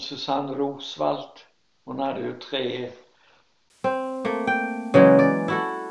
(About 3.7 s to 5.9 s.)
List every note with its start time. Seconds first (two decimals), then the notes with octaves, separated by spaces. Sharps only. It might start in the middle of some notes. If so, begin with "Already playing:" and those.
3.84 C4
4.25 A3 A#3
4.47 G5
4.94 C#3 E3 F#3 G#3
5.19 D5
5.48 E4 F#4 A4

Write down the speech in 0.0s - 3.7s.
Susanne Rosvalt. Hon hade ju tre,